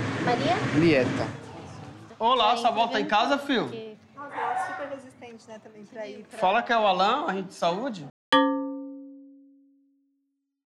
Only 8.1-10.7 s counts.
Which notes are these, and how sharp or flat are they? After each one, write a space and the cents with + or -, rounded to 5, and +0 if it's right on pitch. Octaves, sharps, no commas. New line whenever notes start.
C#4 +0 C5 -5 D6 +0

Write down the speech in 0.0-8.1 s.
Maria? Lieta. Olá, sua volta em casa, filho? super resistente, né, também pra ir. Pra... Fala que é o Alan, a gente de saúde.